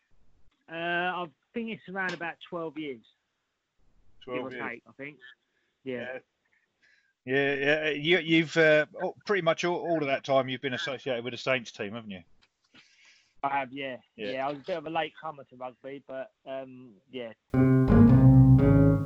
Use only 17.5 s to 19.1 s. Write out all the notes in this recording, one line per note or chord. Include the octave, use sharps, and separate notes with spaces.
C3
G#1 G#3 A#3
B1 C3
G#1 C#3